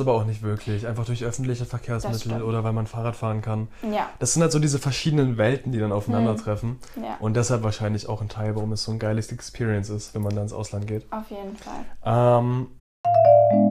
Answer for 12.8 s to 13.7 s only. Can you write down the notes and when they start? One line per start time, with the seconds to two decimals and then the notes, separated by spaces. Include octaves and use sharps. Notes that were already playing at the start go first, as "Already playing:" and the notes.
13.05 A2 F5
13.14 E5
13.25 D5 F5
13.51 G#3 B3 D4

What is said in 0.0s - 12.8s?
aber auch nicht wirklich, einfach durch öffentliche Verkehrsmittel oder weil man Fahrrad fahren kann. Ja, Das sind halt so diese verschiedenen Welten, die dann aufeinandertreffen. ja. Und deshalb wahrscheinlich auch ein Teil, warum es so ein geiles Experience ist, wenn man dann ins Ausland geht. auf jeden Fall. Ähm,